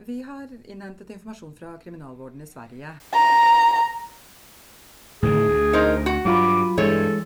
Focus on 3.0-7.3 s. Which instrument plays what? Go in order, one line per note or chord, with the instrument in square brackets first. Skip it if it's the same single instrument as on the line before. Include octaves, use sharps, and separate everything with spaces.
[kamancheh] A#5
[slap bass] A2 D3 D#3 [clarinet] G#4
[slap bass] D2
[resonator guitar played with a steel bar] D#4 A#4 C5
F#4
[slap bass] G2 [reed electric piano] F#3 F4 B5 [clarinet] D6
[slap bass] G2 [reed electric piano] E3 G#3 [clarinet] A4 [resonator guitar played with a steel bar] C#5